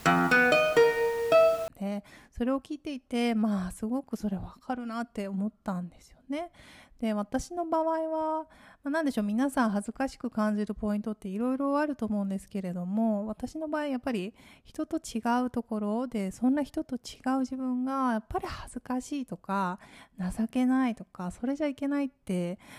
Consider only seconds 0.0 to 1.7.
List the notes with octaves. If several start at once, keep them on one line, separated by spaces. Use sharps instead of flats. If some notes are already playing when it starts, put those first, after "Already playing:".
F2
B3
D#5
A#4
E5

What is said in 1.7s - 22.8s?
で、それを聞いていて、まあ、すごくそれわかるなって思ったんですよね。で、私の場合は、まあ、何でしょう、皆さん恥ずかしく感じるポイントっていろいろあると思うんですけれども、私の場合、やっぱり人と違うところで、そんな人と違う自分が、やっぱり恥ずかしいとか、情けないとか、それじゃいけないって、